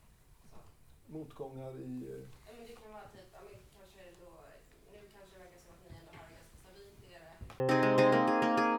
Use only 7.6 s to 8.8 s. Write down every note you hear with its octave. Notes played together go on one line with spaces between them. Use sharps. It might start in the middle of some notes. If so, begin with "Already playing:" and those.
Already playing: C3
C4 D#4 G#4
G#3
C4 D#4 G#4
A#3
G#4
A#3
G#4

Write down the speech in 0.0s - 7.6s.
Så motgångar i... eh, Ja, men det kan vara typ, ja, men kanske då, nu kanske det verkar som att ni ändå har det ganska stabilt i era